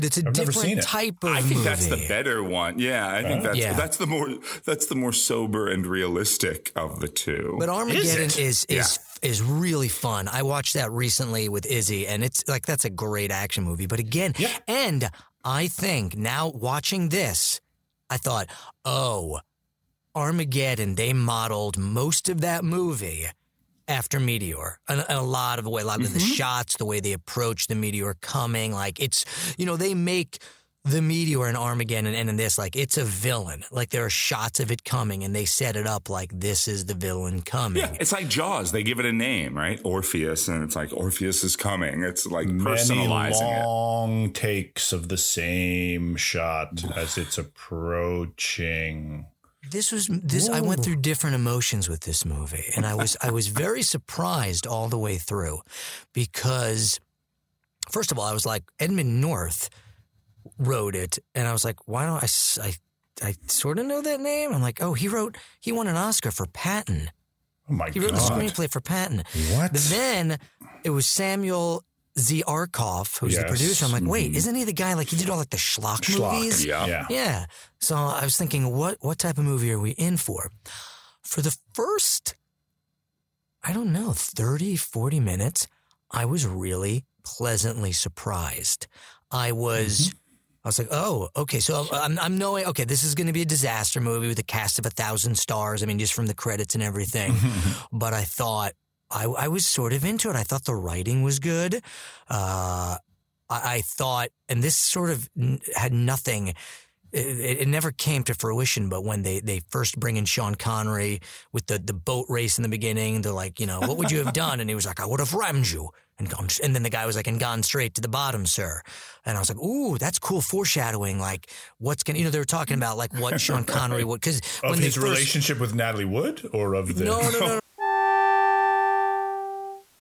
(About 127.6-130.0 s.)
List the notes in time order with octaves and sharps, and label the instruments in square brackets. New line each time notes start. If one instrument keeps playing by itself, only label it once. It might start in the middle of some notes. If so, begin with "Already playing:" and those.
[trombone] G4 [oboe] A5